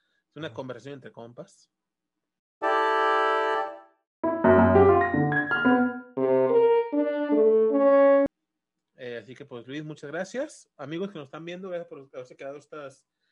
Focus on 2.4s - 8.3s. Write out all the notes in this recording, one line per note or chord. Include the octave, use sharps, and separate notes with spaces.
E4 G4 A4 D5 A5
E4
F#2
F#2
G4
F4
A#6
D3
G#6
F6
B3
C3
A#4
D4
A3
C#4